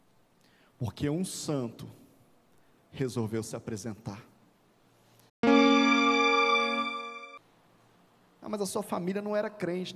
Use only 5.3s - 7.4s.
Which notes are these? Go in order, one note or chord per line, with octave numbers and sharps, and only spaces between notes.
A#3 C#4 D6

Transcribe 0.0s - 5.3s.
Porque um santo resolveu se apresentar.